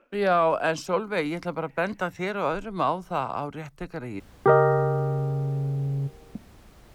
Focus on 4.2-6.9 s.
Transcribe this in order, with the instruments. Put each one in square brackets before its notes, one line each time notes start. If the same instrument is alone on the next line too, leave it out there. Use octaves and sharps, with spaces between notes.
[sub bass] C#3 [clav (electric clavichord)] G4 A#4 D#5